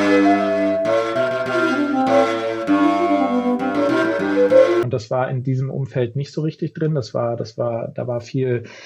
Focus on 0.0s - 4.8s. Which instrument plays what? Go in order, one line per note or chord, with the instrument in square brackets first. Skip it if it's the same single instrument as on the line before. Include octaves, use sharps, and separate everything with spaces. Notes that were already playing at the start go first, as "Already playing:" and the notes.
Already playing: [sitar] G2
[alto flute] B4
F5
E5
[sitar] A2
[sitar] B2 [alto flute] E5
[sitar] B2
[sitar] B2 [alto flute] G4
[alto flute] F4
E4
C4
D4
C4
[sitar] A2
[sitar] G2 [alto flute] D4
[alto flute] E4
F4
D4
C4
B3
B3
[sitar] G2 [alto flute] C4
[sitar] A2 [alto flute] D4
[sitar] B2 [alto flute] E4
[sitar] A2
[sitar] G2 [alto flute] G4
[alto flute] B4
[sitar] A2 [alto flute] C5
[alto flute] F4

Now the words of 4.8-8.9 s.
Und das war in diesem Umfeld nicht so richtig drin. Das war, das war, da war viel